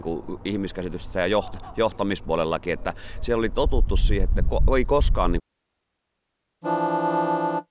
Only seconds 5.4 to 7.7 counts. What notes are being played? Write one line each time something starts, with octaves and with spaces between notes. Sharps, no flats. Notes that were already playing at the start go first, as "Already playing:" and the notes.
E3 F3 D4